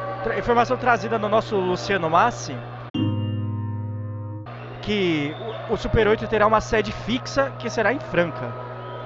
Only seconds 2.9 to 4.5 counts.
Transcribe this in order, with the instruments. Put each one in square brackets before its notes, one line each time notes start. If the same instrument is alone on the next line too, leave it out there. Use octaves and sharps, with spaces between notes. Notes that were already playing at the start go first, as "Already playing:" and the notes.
[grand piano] G#2 B2 F7 G7